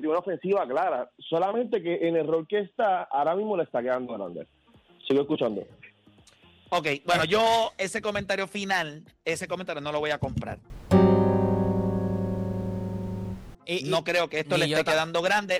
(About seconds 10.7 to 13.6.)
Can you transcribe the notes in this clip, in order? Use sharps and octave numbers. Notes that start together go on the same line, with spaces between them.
G#2 F#3 G3 C4